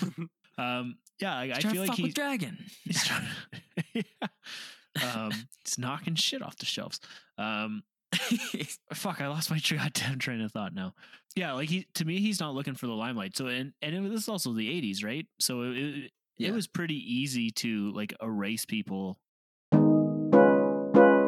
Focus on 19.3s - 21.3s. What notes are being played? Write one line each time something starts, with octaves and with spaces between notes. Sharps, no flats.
D#3 G#3 B3 D#4
G#3 C#4 F4 B4
G#3 C#4 F4 B4